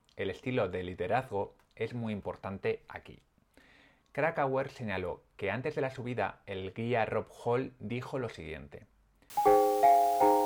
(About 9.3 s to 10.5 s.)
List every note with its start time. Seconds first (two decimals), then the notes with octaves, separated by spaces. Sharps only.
9.37 G#5
9.46 D#4 G#4 C5 G5
9.83 F5 G#5
10.20 D#4 G#4 C5 G5 A#5